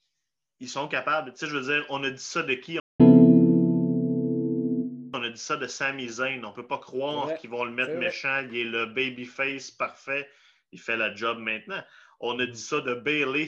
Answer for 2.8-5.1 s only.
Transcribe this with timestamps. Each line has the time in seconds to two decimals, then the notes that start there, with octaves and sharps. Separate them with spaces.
3.00 C#3 F3 B3 C4 E4 A4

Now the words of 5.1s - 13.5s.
On a dit ça de Sami Zayn. On ne peut pas croire qu'ils vont le mettre méchant. Il est le babyface parfait. Il fait la job maintenant. On a dit ça de Bailey.